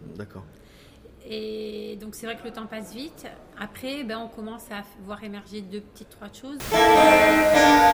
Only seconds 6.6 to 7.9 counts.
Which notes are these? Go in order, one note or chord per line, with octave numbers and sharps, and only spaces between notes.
A#3 E4 A4
G#2 C4 D#4
A#3 B3 D4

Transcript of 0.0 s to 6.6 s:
D'accord. Et donc c'est vrai que le temps passe vite. Après, ben, on commence à voir émerger deux petites, trois choses.